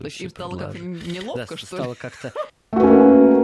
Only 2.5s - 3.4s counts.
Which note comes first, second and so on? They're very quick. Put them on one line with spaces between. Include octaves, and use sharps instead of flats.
A3 F#4 B4 C#4 A#3